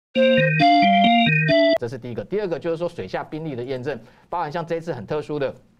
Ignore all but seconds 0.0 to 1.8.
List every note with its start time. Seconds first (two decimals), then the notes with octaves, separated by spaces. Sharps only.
0.15 A#3 C5
0.37 D#3
0.60 D4 F5
0.82 G3
1.04 A#3
1.26 D#3
1.48 D4 E5